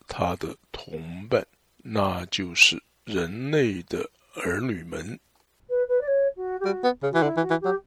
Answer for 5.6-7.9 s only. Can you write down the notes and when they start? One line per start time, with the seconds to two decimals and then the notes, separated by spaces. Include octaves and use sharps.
5.69 B4
5.88 B4
6.01 D5
6.07 C#5
6.36 F#4
6.60 G4
6.65 G3 F#4
6.84 B3
7.03 C#3
7.11 E3 F#4
7.22 D3 E4
7.37 E3
7.41 F#4
7.51 E3
7.61 F#3 G4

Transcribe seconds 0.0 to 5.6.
他的同伴，那就是人类的儿女们，